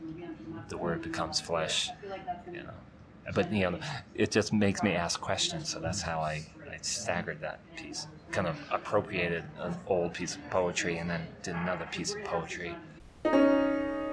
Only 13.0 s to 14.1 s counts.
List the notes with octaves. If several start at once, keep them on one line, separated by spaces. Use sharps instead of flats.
D#4
C#4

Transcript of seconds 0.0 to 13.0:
the word becomes flesh. You know, but you know, it just makes me ask questions. So that's how I, I staggered that piece. Kind of appropriated an old piece of poetry and then did another piece of poetry